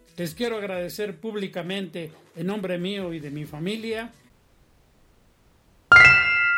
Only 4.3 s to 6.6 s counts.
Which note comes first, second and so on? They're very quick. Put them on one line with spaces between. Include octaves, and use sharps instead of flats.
F6 C7 B6 E7